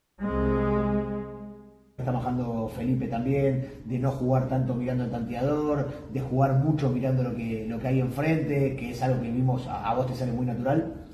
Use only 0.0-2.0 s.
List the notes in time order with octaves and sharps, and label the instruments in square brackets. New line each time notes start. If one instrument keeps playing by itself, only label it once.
[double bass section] C2 C3 G#3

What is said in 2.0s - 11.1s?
está bajando Felipe también, de no jugar tanto mirando el tanteador, de jugar mucho mirando lo que, lo que hay enfrente, que es algo que vimos, a, a vos te sale muy natural?